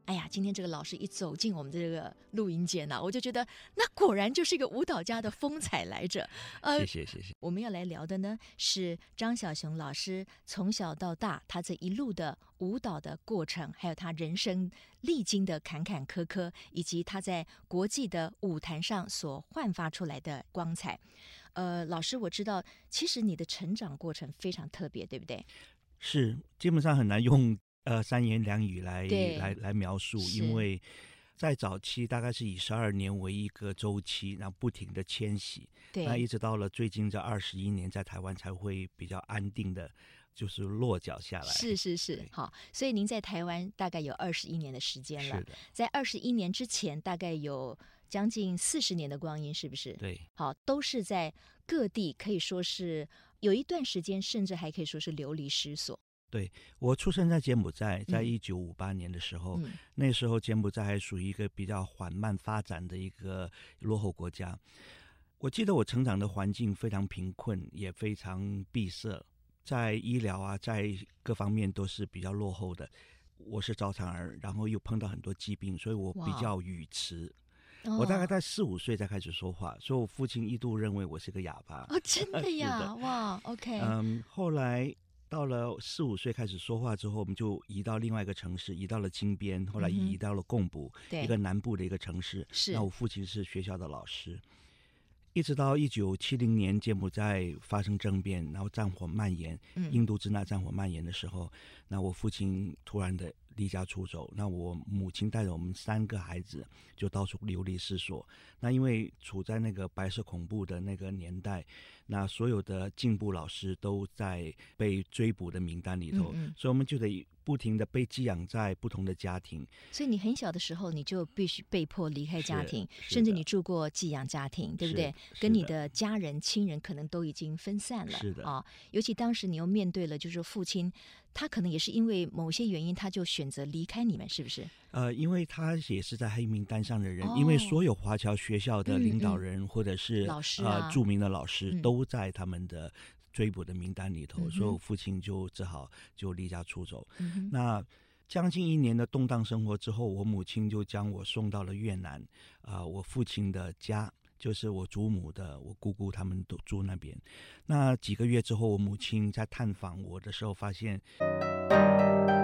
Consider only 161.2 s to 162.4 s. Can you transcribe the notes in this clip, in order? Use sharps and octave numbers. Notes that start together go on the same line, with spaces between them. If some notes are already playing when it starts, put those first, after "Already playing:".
Already playing: F#2 D#3 D#5
E5
G2 D#3 G3 D#5
E5
G5